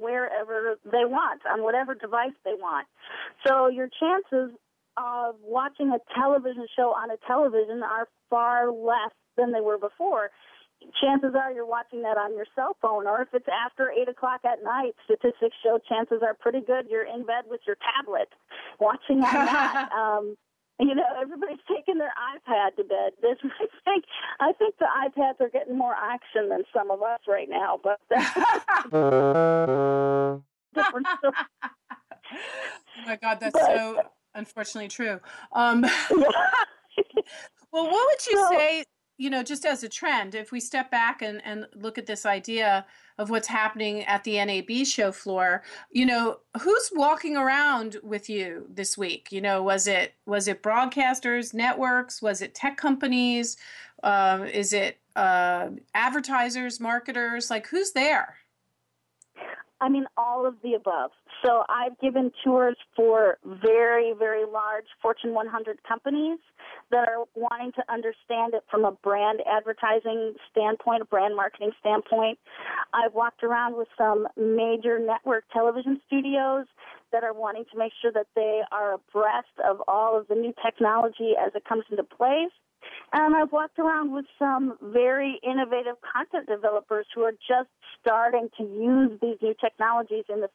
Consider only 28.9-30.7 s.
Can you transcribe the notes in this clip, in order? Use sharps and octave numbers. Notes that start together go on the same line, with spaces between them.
D#3
C#3
C3
C#3
E3
C3
C#3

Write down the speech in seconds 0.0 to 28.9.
wherever they want on whatever device they want. So your chances of watching a television show on a television are far less than they were before. Chances are you're watching that on your cell phone, or if it's after 8 o'clock at night, statistics show chances are pretty good you're in bed with your tablet watching that. um, you know, everybody's taking their iPad to bed. This, I think, I think the iPads are getting more action than some of us right now, but that's a